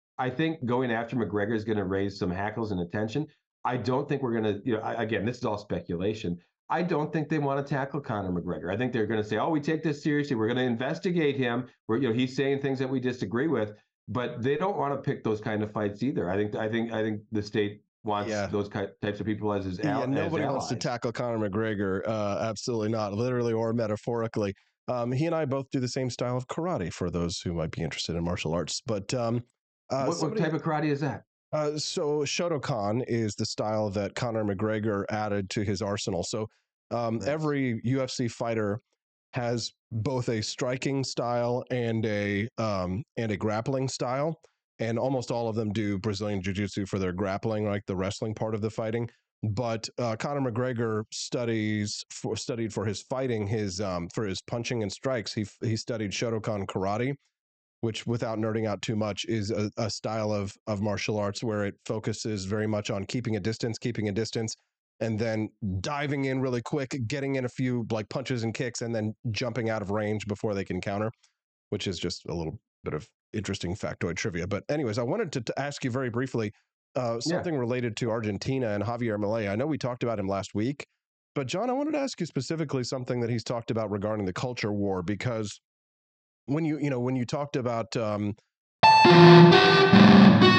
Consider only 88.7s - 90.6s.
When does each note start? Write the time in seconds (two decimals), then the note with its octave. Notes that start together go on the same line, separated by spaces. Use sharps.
88.84 A5
89.06 E3 F4
89.52 G4 F#5
89.93 A2 G3
90.42 F#4